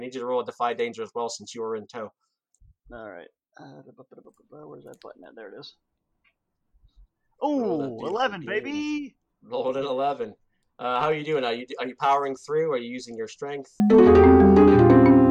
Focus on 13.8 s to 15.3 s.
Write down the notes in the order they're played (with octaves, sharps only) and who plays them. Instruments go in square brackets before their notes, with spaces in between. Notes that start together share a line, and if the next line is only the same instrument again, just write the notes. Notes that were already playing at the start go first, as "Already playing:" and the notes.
Already playing: [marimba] G#3
[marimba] B3 [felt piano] A4
[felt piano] F#4
[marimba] E2 [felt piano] G#4
[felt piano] G4
[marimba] C4
G3
[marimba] D4 [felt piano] G#4
[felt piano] G4
[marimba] A#2
[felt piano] F4
[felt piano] C4 [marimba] C#4
[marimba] C#4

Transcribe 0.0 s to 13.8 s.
I need you to roll a defy danger as well since you were in tow. All right. Uh, where's that button at? There it is. Oh, 11, baby. Rolled an eleven. Uh, how are you doing? Are you are you powering through? Are you using your strength?